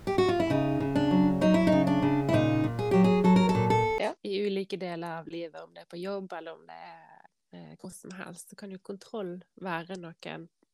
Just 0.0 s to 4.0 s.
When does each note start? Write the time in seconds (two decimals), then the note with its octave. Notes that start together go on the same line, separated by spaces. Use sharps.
0.07 G4
0.18 F#4
0.29 F4
0.40 E4
0.50 C#3 D#4
0.80 C#3
0.96 D4
1.11 F#3
1.41 F#3 D#4
1.54 E4
1.67 D#4
1.72 C#3
1.87 D4
2.02 C#3
2.29 E4
2.33 A#2 D#4
2.64 A#2
2.79 G#4
2.91 F#3 G4
3.04 G#4
3.24 F#3 A4
3.36 A#4
3.49 A4
3.55 A#2
3.70 A4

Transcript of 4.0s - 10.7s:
Ja. I ulike deler av livet, om det er på jobb eller om det er eh, hvor som helst, så kan jo kontroll være noen